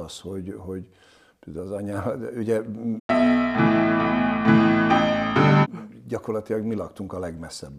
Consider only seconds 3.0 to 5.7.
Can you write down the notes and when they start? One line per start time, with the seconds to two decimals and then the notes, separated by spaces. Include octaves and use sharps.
3.09 B1 E5
3.55 A2 E3
4.00 B1
4.45 A2 E3
4.90 A1 G5
5.36 G2 D3